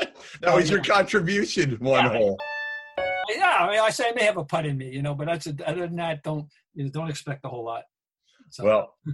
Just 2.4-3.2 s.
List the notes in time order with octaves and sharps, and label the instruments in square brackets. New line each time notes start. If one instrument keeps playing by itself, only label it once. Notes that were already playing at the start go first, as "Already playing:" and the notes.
Already playing: [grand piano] D5 [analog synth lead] A5
[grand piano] C#5 [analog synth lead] F#5